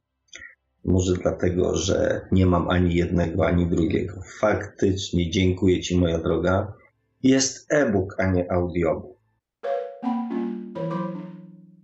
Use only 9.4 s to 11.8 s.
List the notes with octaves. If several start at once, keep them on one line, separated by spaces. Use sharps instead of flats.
A#4 B4 C#5 F5
A#3 C4 F#5 G5 A5 B5
G3 A#3 C#4 D4 F4
E3 E4 A#4 C5 C#5 B5
F#3 E4 C5 B5 C6 D6
D4